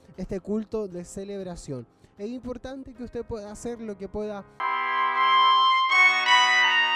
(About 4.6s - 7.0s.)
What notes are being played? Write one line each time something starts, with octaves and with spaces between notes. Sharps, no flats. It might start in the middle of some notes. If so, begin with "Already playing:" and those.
Already playing: B3 E4 G4 C6
C6
B3 D#4 F#4 C#6
B5
A#5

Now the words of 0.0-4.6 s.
este culto de celebración. Es importante que usted pueda hacer lo que pueda